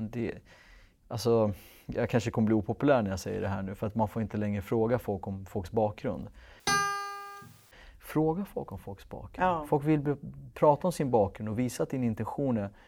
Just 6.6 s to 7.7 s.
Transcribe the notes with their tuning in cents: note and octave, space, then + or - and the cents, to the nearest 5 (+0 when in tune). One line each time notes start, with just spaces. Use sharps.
G4 +45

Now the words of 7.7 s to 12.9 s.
Fråga folk om folks bakgrund. Ja. Folk vill prata om sin bakgrund och visa att din intention är